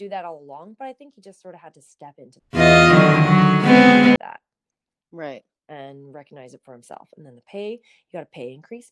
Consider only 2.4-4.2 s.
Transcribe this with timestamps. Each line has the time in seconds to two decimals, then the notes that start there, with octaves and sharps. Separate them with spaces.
2.54 E2 F4 D#5
2.92 D3 D#3 F#3
3.24 F#3
3.64 G#3 B3 C4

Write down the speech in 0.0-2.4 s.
do that all along, but I think he just sort of had to step into